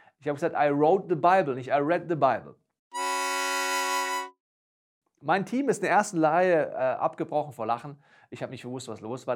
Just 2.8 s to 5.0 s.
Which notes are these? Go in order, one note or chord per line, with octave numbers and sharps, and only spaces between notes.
C#4 F#4 B5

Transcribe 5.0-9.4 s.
Mein Team ist in der ersten Reihe äh, abgebrochen vor Lachen. Ich habe nicht gewusst, was los war.